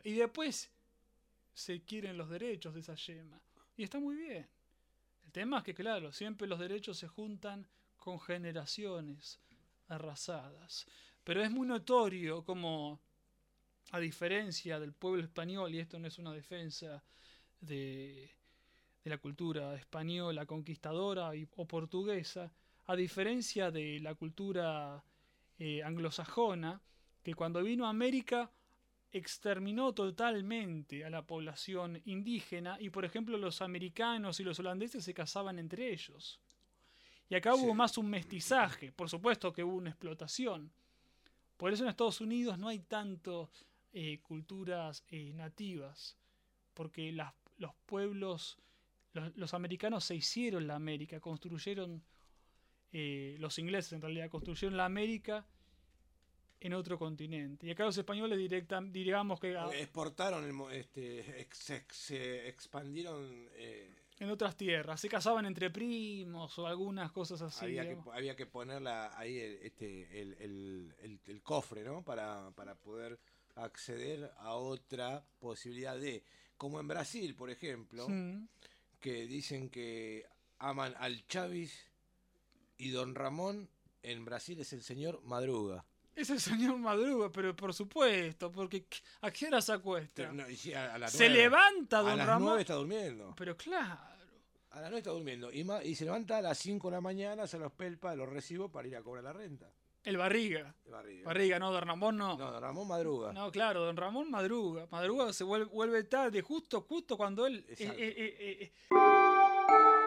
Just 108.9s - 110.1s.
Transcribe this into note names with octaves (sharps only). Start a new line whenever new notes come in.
F#4 G#4 G5 D6
A4 G5 E6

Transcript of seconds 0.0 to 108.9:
Y después se quieren los derechos de esa yema. Y está muy bien. El tema es que, claro, siempre los derechos se juntan con generaciones arrasadas. Pero es muy notorio como, a diferencia del pueblo español, y esto no es una defensa de, de la cultura española conquistadora o portuguesa, a diferencia de la cultura eh, anglosajona, que cuando vino a América exterminó totalmente a la población indígena y por ejemplo los americanos y los holandeses se casaban entre ellos. Y acá hubo más un mestizaje, por supuesto que hubo una explotación. Por eso en Estados Unidos no hay tanto eh, culturas eh, nativas, porque las- los pueblos, los, los americanos se hicieron la América, construyeron, eh, los ingleses en realidad construyeron la América en otro continente. Y acá los españoles directa, digamos que Exportaron, el, este, ex- ex- se expandieron. eh, en otras tierras, se casaban entre primos o algunas cosas así. había, que, había que ponerla ahí el, este, el, el- el- cofre, ¿no? Para, para poder acceder a otra posibilidad de. Como en Brasil, por ejemplo, que dicen que aman al Chavis y Don Ramón en Brasil es el señor Madruga. Es el señor Madruga, pero por supuesto, porque ¿a qué hora se acuesta? No, y sí, a- a las se nueve. levanta A don las Ramón. nueve está durmiendo. Pero claro. A las 9 está durmiendo. Y, y se levanta a las 5 de la mañana, se los pelpa, los recibo para ir a cobrar la renta. El barriga. Barriga. Barriga, no, don Ramón no. No, don Ramón madruga. No, claro, don Ramón madruga. Madruga se vuelve, vuelve tarde, justo, justo cuando él eh, eh,